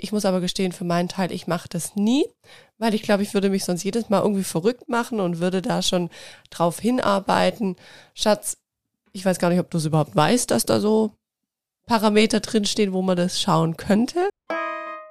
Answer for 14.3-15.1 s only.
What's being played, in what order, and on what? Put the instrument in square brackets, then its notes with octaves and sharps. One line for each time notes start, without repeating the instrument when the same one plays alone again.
[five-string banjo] E4 [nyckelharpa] D#5 C6